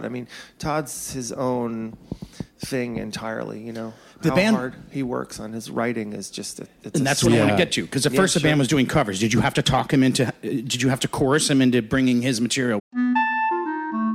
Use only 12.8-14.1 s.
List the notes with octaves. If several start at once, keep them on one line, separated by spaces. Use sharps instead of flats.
B3
A5
F4
D#4
A3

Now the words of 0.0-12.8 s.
I mean, Todd's his own thing entirely. You know, The how band- hard he works on his writing is just. A, it's And that's what I want to get to. Because at Yeah, first the sure. band was doing covers. Did you have to talk him into? uh, Did you have to coerce him into bringing his material?